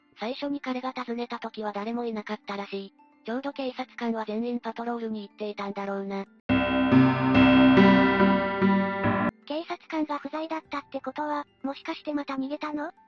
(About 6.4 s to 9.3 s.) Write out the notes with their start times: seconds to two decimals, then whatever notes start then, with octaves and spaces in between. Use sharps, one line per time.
6.49 C2
6.92 C3
7.35 C2
7.77 G3
8.20 G3
8.62 G3
9.04 A#1